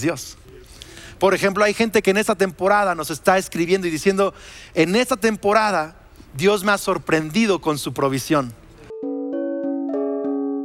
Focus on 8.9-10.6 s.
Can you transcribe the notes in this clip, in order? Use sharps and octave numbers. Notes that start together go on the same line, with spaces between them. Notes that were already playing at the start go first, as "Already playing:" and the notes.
Already playing: A4
C#4 B4
E4 C#5
C#4
E5
G#4 D5
C#4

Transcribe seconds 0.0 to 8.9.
Dios. Por ejemplo, hay gente que en esta temporada nos está escribiendo y diciendo, en esta temporada Dios me ha sorprendido con su provisión.